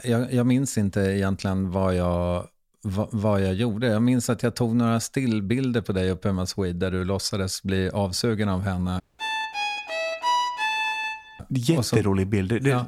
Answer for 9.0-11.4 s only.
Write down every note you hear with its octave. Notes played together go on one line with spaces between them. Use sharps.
A5
G#5
E5
B5
A5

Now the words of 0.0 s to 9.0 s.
Jag, jag minns inte egentligen vad jag, vad, vad jag gjorde. Jag minns att jag tog några stillbilder på dig uppe med Swede, där du låtsades bli avsugen av henne.